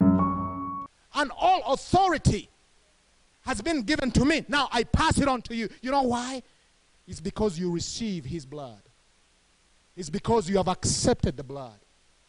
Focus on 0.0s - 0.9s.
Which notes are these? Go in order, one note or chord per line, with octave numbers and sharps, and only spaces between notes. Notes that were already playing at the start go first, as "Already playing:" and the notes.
F#2
C#6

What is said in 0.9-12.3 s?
and all authority has been given to me. Now I pass it on to you. You know why? It's because you receive his blood. It's because you have accepted the blood.